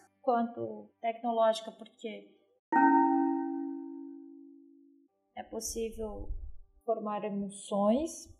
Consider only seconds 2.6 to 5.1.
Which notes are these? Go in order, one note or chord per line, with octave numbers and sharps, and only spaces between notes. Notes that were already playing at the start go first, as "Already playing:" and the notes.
C#4 E4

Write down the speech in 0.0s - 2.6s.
quanto tecnológica, porque